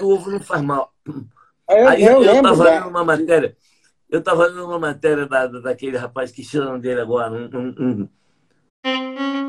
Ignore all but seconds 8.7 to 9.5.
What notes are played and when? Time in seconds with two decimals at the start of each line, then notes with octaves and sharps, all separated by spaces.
8.84 C4
9.16 C#4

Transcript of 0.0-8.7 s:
que o ovo não faz mal. Eu, Aí eu estava lendo uma matéria eu estava lendo uma matéria da, daquele rapaz que chama dele agora, um, um,